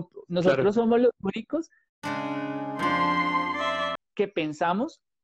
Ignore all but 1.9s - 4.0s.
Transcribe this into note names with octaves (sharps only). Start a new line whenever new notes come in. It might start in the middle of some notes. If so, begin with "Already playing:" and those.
C#3 G#3 D4
F2 F3 D4 C6
D5 E5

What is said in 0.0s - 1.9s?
nosotros somos los únicos